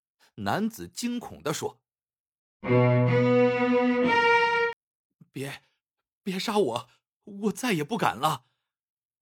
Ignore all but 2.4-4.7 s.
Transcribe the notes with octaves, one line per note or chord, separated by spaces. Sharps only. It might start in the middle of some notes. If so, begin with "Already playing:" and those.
B2
B3
A#4